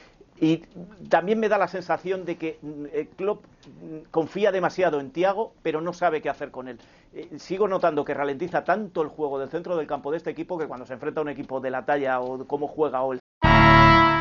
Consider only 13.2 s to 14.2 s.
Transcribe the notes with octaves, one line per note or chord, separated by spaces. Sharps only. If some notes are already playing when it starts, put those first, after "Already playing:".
D1 C#4 E4 F5 A#5 B5